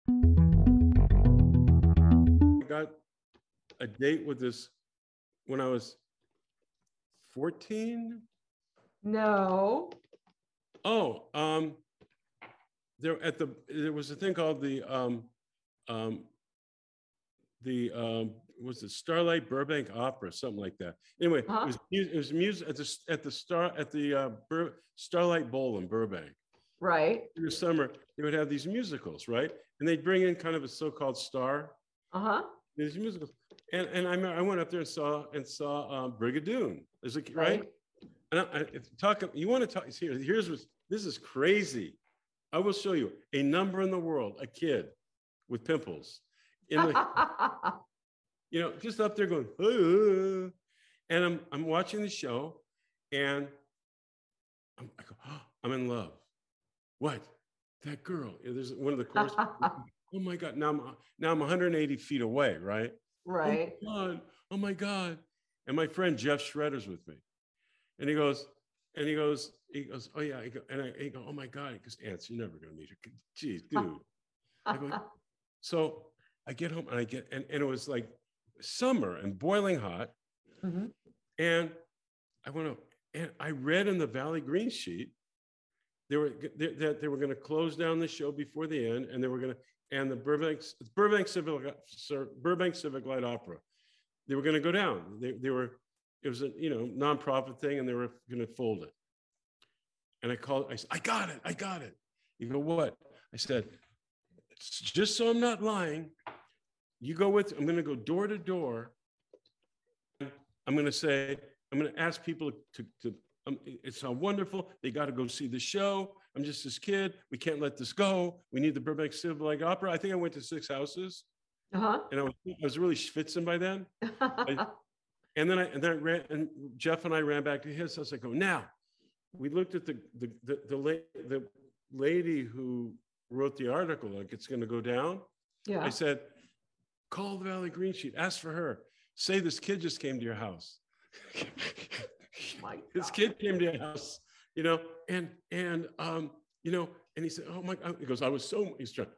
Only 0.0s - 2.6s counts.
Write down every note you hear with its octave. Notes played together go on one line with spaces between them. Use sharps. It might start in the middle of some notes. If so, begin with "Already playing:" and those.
B3
E2
E3
F#1
B3
E2
F#1
F#1
B2
E2
B2
E2
E2
E2
B3
E2
D4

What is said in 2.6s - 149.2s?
got a date with this when I was 14? No. Oh, um, there at the there was a thing called the um, um, the um, was it Starlight Burbank Opera, something like that. Anyway, it Uh-huh. was it was music at the at the star at the uh, Bur- Starlight Bowl in Burbank. Right. In the summer, they would have these musicals, right? And they'd bring in kind of a so-called star, Uh-huh. These musicals. And, and I, I went up there and saw and saw um, Brigadoon. Is it right? Right. And I, I, talk. You want to talk? Here, here's what. This is crazy. I will show you a number in the world. A kid with pimples, in the, you know, just up there going, and I'm I'm watching the show, and I'm, I go, "Oh, I'm in love. What? That girl? There's one of the chorus. oh my god! Now I'm now I'm 180 feet away, right? Right. Oh my god! Oh my god! And my friend Jeff Shredder's with me, and he goes, and he goes, he goes, oh yeah, he go, and I he go, oh my god, he goes, Ants, you're never gonna meet her. Geez, dude. I go, so I get home and I get, and, and it was like summer and boiling hot, Mhm. and I went up and I read in the Valley Green sheet they were they- that they were going to close down the show before the end, and they were going to and the Burbank Burbank Civic Burbank Civic Light Opera, they were going to go down. They they were it was a you know nonprofit thing, and they were going to fold it. And I called. I said, I got it. I got it. You go what? I said, just so I'm not lying, you go with. I'm going to go door to door. I'm going to say, I'm going to ask people to, to um, it's so wonderful. They got to go see the show. I'm just this kid. We can't let this go. We need the Burbank Civic Light Opera. I think I went to six houses Uh-huh. and I was, I was really schwitzing by then. And then I, and then I ran, and Jeff and I ran back to his house. I go, now, we looked at the, the, the, the, la- the lady who wrote the article, like it's going to go down. Yeah. I said, call the Valley Green Sheet, ask for her. Say this kid just came to your house. My This kid came to your house, you know, and and um, you know, and he said, "Oh my!" God. He goes, "I was so he's trying,